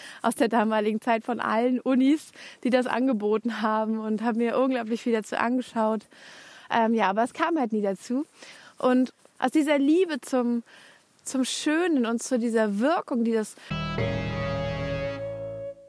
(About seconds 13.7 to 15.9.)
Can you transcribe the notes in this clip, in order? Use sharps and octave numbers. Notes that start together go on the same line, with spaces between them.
D#1 D#3 G3 E4
A1 C#4 G#4 A#4 C#5 C7